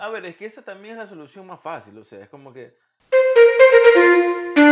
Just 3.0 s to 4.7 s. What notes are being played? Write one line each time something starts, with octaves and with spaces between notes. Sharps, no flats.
C5
A#4
C5
A#4
A#4
F4
D4